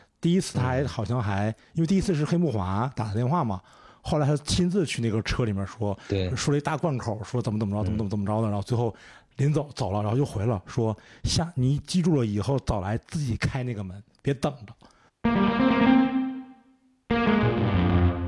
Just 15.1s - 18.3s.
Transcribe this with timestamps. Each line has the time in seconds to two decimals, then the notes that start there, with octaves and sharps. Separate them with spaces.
15.25 A#3
15.36 G3
15.48 A#3
15.60 C4
15.71 A#3
15.81 A#3
15.87 C4
17.11 A#3
17.27 G#3
17.43 A#2
17.58 G2
17.74 F2
17.89 F2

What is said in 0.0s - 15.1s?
第一次他还好像还因为第一次是黑木华打的电话嘛，后来他亲自去那个车里面说，对说了一大贯口，说怎么怎么着，怎么怎么怎么着的，然后最后临走走了，然后又回了，说下你记住了以后早来自己开那个门，别等着。